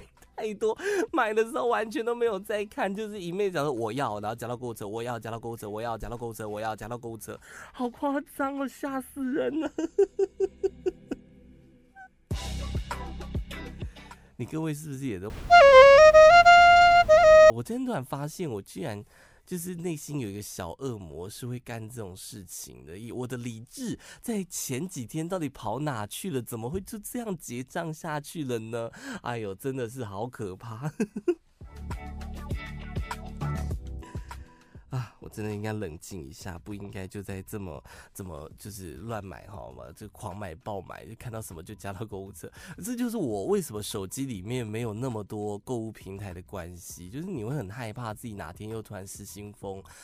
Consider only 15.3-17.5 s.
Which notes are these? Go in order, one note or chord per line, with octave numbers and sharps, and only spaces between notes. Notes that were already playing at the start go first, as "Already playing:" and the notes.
F5
C#5
C5
C#5
D#5
D#5
F5
F5
D#5
F5
D#5